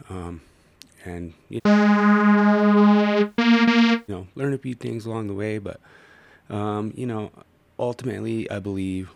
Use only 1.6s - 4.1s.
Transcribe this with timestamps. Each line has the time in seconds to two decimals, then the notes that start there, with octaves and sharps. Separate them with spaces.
1.65 G#3
3.38 A#3
3.67 A#3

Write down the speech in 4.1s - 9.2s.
know learn a few things along the way. But um, you know ultimately I believe